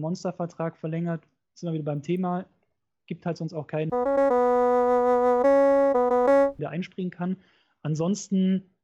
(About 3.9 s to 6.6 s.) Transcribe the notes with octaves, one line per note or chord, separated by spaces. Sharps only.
B3
C#4
C#4
B3
C#4
B3
B3
C#4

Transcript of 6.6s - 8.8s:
der einspringen kann. Ansonsten,